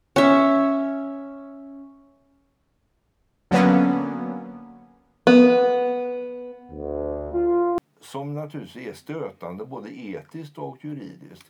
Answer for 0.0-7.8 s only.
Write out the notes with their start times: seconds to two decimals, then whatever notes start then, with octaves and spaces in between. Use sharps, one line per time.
0.16 C#4 E5
3.51 D3 F#3 A#3 B3 C#4
5.27 B3
6.71 D2
7.32 F4